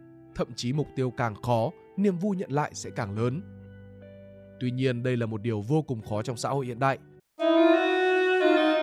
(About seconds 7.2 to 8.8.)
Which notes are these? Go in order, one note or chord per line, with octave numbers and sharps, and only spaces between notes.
D#4 E4
F4
F#4
D#4 F4
D#4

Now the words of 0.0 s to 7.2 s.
Thậm chí mục tiêu càng khó, niềm vui nhận lại sẽ càng lớn. Tuy nhiên, đây là một điều vô cùng khó trong xã hội hiện đại.